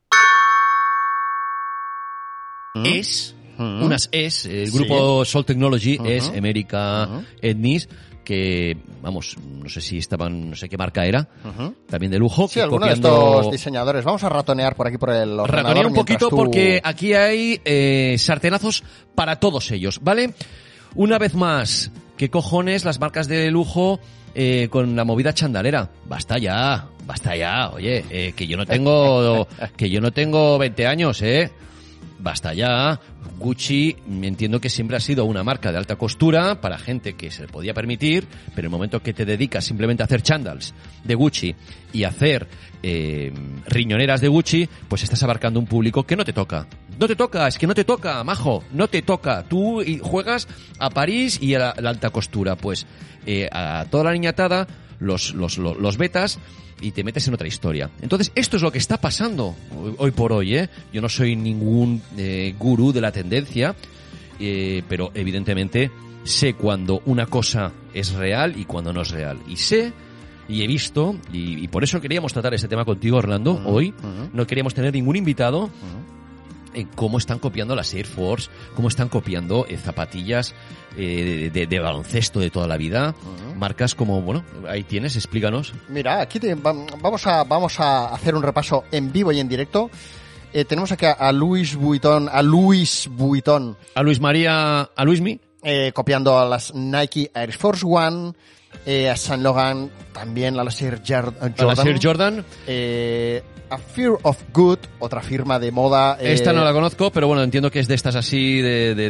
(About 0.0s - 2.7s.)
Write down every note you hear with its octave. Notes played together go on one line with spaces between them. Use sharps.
C#6 E6 F#6 G6 A6 C#7